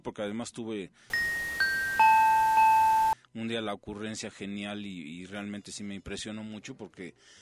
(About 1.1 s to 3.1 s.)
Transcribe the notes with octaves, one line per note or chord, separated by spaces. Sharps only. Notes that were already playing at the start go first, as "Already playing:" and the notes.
A#6
G6
A5
A5